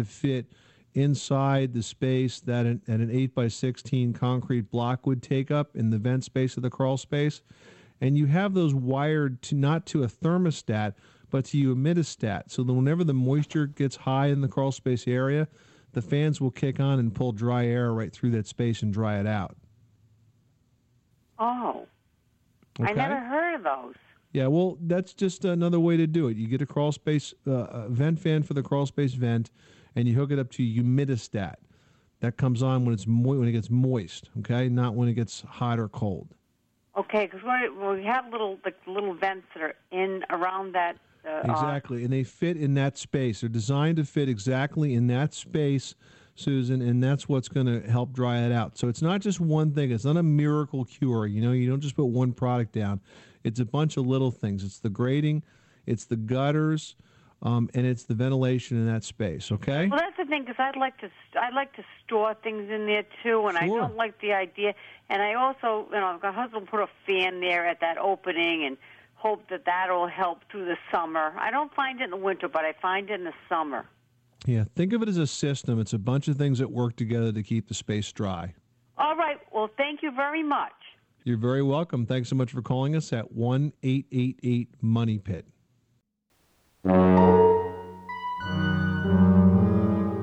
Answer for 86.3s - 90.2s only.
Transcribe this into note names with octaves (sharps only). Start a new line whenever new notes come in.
F#2
A4 A#5
B5
F#2 D#3 F#6
F#2 G3
A2 G#3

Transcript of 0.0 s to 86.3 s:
fit inside the space that an, an 8 by 16 concrete block would take up in the vent space of the crawl space. And you have those wired to not to a thermostat, but to a humidistat. So that whenever the moisture gets high in the crawl space area, the fans will kick on and pull dry air right through that space and dry it out. Oh, I never heard of those. Yeah, well, that's just another way to do it. You get a crawl space uh, a vent fan for the crawl space vent, and you hook it up to a humidistat. That comes on when it's mo- when it gets moist. Okay, not when it gets hot or cold. Okay, because we have little like little vents that are in around that. Uh, Exactly, and they fit in that space. They're designed to fit exactly in that space, Susan, and that's what's going to help dry it out. So it's not just one thing. It's not a miracle cure. You know, you don't just put one product down. It's a bunch of little things. It's the grating, it's the gutters, um, and it's the ventilation in that space. Okay. Well, that's the thing because I'd like to st- I'd like to store things in there too, and I don't like the idea. And I also, you know, my husband put a fan there at that opening, and hope that that'll help through the summer. I don't find it in the winter, but I find it in the summer. Yeah. Think of it as a system. It's a bunch of things that work together to keep the space dry. All right. Well, thank you very much. You're very welcome. Thanks so much for calling us at one eight eight eight Money Pit.